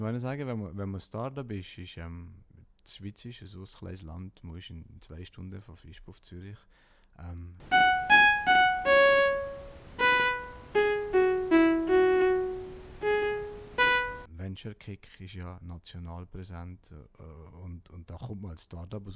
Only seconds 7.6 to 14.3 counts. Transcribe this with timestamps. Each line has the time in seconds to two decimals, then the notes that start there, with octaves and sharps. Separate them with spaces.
7.73 F#5
8.10 G#5
8.48 F#5
8.86 C#5
10.00 B4
10.76 G#4
11.14 F#4
11.51 E4
11.89 F#4
13.03 G#4
13.79 B4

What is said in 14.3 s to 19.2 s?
Venture Kick ist ja national präsent äh, und, und da kommt man als Startup aus